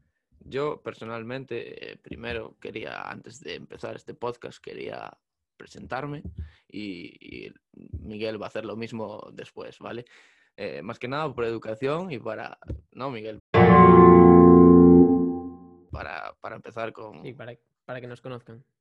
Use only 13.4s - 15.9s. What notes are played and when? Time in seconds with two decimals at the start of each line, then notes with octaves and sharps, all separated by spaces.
13.54 F2 A#2 F#3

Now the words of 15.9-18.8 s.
Para, para empezar con... Sí, para, para, que nos conozcan.